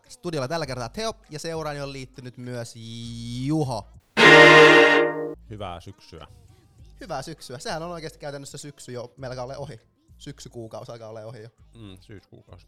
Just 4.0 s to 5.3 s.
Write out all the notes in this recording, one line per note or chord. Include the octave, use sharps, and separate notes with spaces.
D#3 D4 F4 G#4 A#5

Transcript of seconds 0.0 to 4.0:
Studiolla tällä kertaa Teo ja seuraani on liittynyt myös Juho.